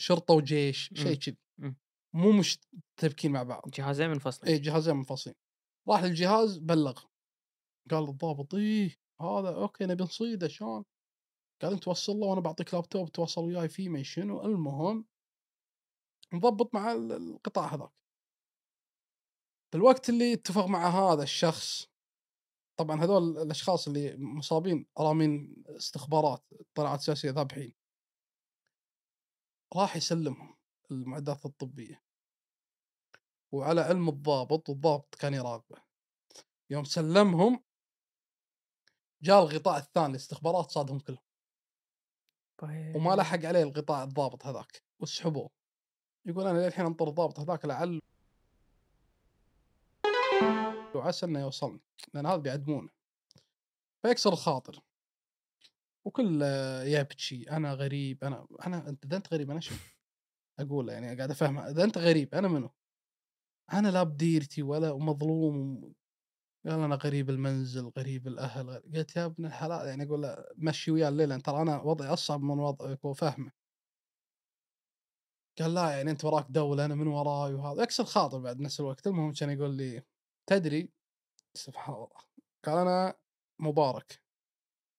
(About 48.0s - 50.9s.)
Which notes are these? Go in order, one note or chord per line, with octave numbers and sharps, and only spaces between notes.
G#4
B4
C5
G4
A3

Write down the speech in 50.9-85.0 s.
وعسى إنه يوصلني لأن هذا بيعدمونه. فيكسر الخاطر. وكل يبكي أنا غريب أنا أنا أنت إذا أنت غريب أنا شو أقول يعني قاعد أفهمه إذا أنت غريب أنا منو؟ أنا لا بديرتي ولا ومظلوم قال أنا غريب المنزل غريب الأهل غريب. قلت يا ابن الحلال يعني أقول له مشي ويا الليلة ترى أنا وضعي أصعب من وضعك وفهمه قال لا يعني أنت وراك دولة أنا من وراي وهذا يكسر خاطر بعد نفس الوقت المهم كان يقول لي تدري سبحان الله قال أنا مبارك